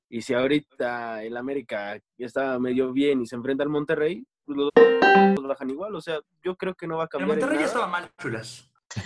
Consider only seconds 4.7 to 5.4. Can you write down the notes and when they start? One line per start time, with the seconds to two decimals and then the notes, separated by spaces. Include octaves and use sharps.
4.76 C4 A#4
5.02 G4
5.15 G3